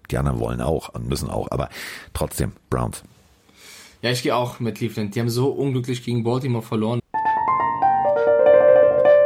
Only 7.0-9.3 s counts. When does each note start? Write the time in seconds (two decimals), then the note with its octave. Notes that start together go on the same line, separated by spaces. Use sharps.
7.14 A5
7.25 A5
7.37 A#5
7.48 C6
7.60 A#5
7.82 G5
8.05 D5
8.16 A#4
8.27 D5
8.39 C5
8.46 D5
8.54 C5
8.60 D5
8.68 C5
8.76 D5
8.83 C5
8.91 D5
8.98 C5
9.05 D5